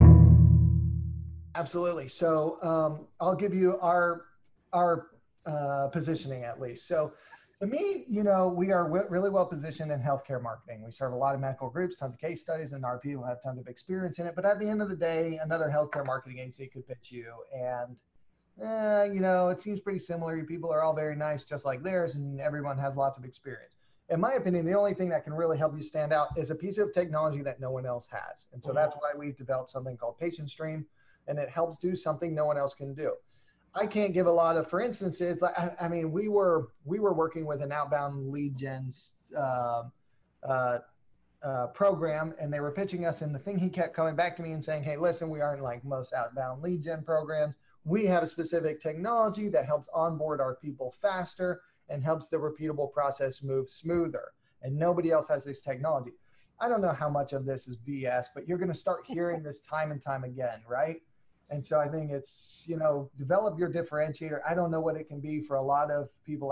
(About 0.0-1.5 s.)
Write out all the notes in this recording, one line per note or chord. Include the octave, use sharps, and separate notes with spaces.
E2 A#2 D#3 E3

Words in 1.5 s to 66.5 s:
absolutely. So um, I'll give you our our uh, positioning at least. So to me, you know, we are w- really well positioned in healthcare marketing. We serve a lot of medical groups, tons of case studies, and our people have tons of experience in it. But at the end of the day, another healthcare marketing agency could pitch you and eh, you know, it seems pretty similar. People are all very nice, just like theirs, and everyone has lots of experience. In my opinion, the only thing that can really help you stand out is a piece of technology that no one else has. And so that's why we've developed something called Patient Stream, and it helps do something no one else can do. I can't give a lot of, for instance, it's like I, I mean, we were we were working with an outbound lead gen uh, uh, uh, program, and they were pitching us, and the thing he kept coming back to me and saying, "Hey, listen, we aren't like most outbound lead gen programs we have a specific technology that helps onboard our people faster and helps the repeatable process move smoother. And nobody else has this technology. I don't know how much of this is BS, but you're going to start hearing this time and time again, right? And so I think it's, you know, develop your differentiator. I don't know what it can be for a lot of people